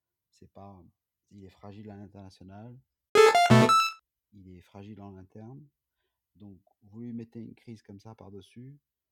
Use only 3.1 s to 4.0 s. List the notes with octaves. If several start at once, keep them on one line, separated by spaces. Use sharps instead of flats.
G#4 A4
F5
B2 A3
E6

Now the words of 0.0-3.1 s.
C'est pas, il est fragile à l'international,